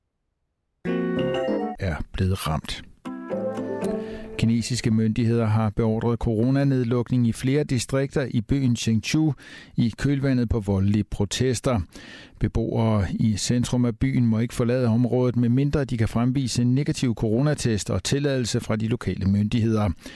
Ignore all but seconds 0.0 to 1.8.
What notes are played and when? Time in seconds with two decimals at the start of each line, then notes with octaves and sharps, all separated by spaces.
0.85 F3 A#3 C4 F#4
1.16 C#2 C5 F7
1.34 E5 G5 A#6 F7
1.48 G#3 D4 E4 A#4
1.60 A3 F#5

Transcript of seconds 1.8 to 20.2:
er blevet ramt. Kinesiske myndigheder har beordret coronanedlukning i flere distrikter i byen Chengdu i kølvandet på voldelige protester. Beboere i centrum af byen må ikke forlade området, medmindre de kan fremvise en negativ coronatest og tilladelse fra de lokale myndigheder.